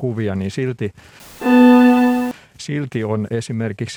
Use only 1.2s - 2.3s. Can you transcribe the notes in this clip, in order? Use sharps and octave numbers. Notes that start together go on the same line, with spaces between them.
B3 A5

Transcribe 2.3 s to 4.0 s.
silti on esimerkiksi